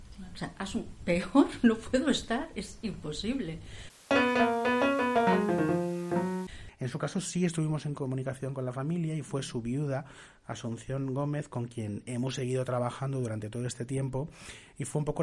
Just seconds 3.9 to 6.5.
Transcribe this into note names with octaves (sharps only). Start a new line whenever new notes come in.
C#4
B3
B3
A#3
B3
C#4
B3
A#3
F#3
G#3
F3
D#3
F3
F3
F#3